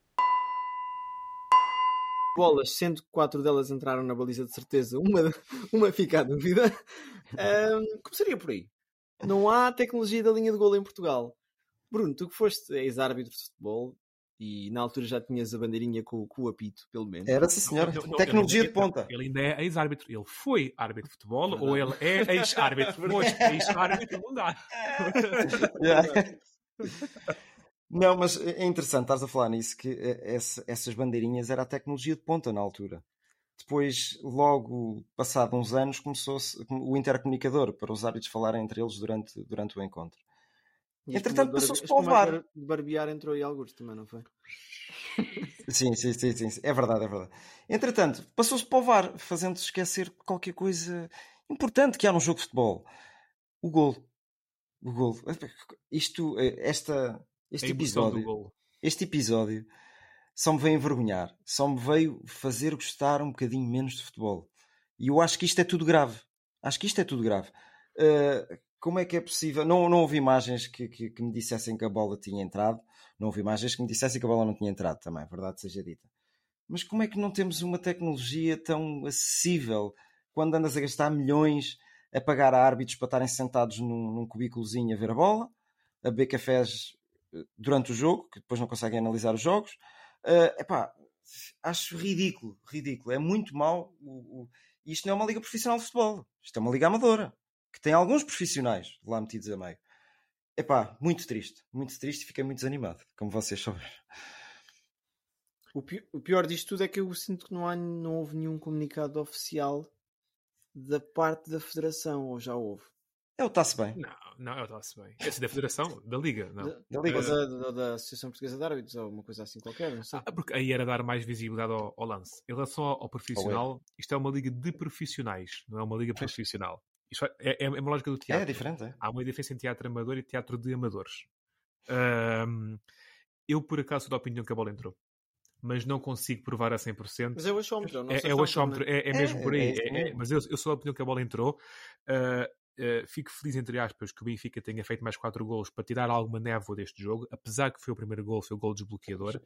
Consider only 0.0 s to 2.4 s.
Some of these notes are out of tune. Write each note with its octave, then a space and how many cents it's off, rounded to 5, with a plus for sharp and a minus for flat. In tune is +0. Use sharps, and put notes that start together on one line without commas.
B5 +20
B5 +40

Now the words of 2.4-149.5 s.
bolas, sendo que 4 delas entraram na baliza de certeza, uma, uma fica à dúvida. Começaria por aí. Não há tecnologia da linha de golo em Portugal. Bruno, tu que foste ex-árbitro de futebol e na altura já tinhas a bandeirinha com, com o apito, pelo menos. Era, sim, senhor. Não, não, Tecnologia de ponta. Ele ainda é ex-árbitro. Ele foi árbitro de futebol ou ele é ex-árbitro? Pois, ex-árbitro não dá. Yeah. Não, mas é interessante, estás a falar nisso, que essa- essas bandeirinhas era a tecnologia de ponta na altura. Depois, logo passado uns anos, começou-se o intercomunicador para os árbitros falarem entre eles durante, durante o encontro. Entretanto, passou-se para o VAR. De barbear entrou aí alguns também, não foi? sim, sim, sim, sim, é verdade, é verdade. Entretanto, passou-se para o VAR, fazendo-se esquecer qualquer coisa importante que há num jogo de futebol. O gol. O gol. Isto, esta, este episódio. Este episódio só me veio envergonhar. Só me veio fazer gostar um bocadinho menos de futebol. E eu acho que isto é tudo grave. Acho que isto é tudo grave. Uh, como é que é possível? Não, não houve imagens que, que, que, me dissessem que a bola tinha entrado, não houve imagens que me dissessem que a bola não tinha entrado também, verdade seja dita. Mas como é que não temos uma tecnologia tão acessível quando andas a gastar milhões a pagar a árbitros para estarem sentados num, num cubículozinho a ver a bola, a beber cafés eh, durante o jogo, que depois não conseguem analisar os jogos? Uh, epá, acho ridículo, ridículo. É muito mau. O, o... Isto não é uma liga profissional de futebol, isto é uma liga amadora que tem alguns profissionais lá metidos a meio. Epá, muito triste, muito triste e fiquei muito desanimado, como vocês souberam. O pior, o pior disto tudo é que eu sinto que não, há, não houve nenhum comunicado oficial da parte da Federação, ou já houve? É o Está-se Bem. Não, não é o Está-se Bem. Esse da Federação, da Liga, não. Da, da Liga, da, da, da, Associação Portuguesa de Árbitros, ou uma coisa assim qualquer, não sei. Ah, porque aí era dar mais visibilidade ao, ao lance. Em relação ao, ao profissional, isto é uma liga de profissionais, não é uma liga profissional. Isto é, é, é uma lógica do teatro. É diferente, é. Há uma diferença entre teatro amador e teatro de amadores. Um, eu, por acaso, sou da opinião que a bola entrou. Mas não consigo provar a 100%. Mas é o achómetro, não é, é o achómetro, é, é, mesmo por aí. É, mas eu, eu, sou da opinião que a bola entrou. Uh, Uh, fico feliz, entre aspas, que o Benfica tenha feito mais 4 gols para tirar alguma névoa deste jogo, apesar que foi o primeiro gol, foi o gol desbloqueador.